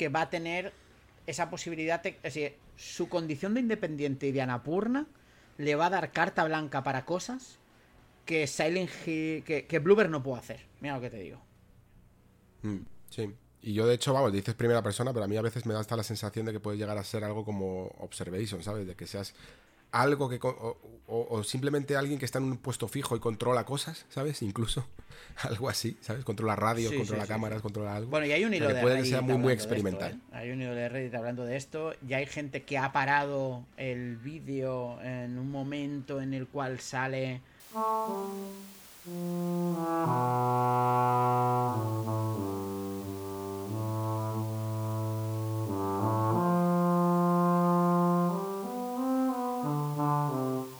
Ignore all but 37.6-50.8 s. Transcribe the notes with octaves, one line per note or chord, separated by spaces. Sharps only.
A3
G3
F3
E3
B2
A2
A2
G2
G2
A2
A2
G2
A2
F3
G3
B3
C4
B3
D3
D3
C3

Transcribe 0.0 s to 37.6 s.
que va a tener esa posibilidad, es decir, su condición de independiente y de Anapurna le va a dar carta blanca para cosas que Silent Hill, que, que Bloober no puede hacer. Mira lo que te digo. Mm, sí. Y yo, de hecho, vamos, dices primera persona, pero a mí a veces me da hasta la sensación de que puede llegar a ser algo como Observation, ¿sabes? De que seas algo que... O, o, simplemente alguien que está en un puesto fijo y controla cosas, ¿sabes? Incluso algo así, ¿sabes? Controla radios, controla cámaras, controla algo. Bueno, y hay un hilo de puede Reddit que sea muy, muy experimental. esto, ¿eh? Hay un hilo de Reddit hablando de esto. Ya hay gente que ha parado el vídeo en un momento en el cual sale